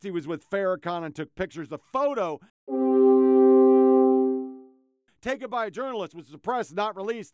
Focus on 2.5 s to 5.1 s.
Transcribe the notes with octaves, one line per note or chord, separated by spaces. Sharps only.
C4 G4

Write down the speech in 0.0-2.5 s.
he was with Farrakhan and took pictures. The photo